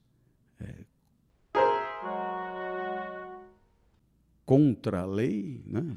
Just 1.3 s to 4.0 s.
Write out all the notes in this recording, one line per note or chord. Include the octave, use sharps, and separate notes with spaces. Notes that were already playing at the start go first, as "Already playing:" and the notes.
G#4 A#4 C5 E5
F#3 G#3 F#4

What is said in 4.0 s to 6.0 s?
contra a lei, né?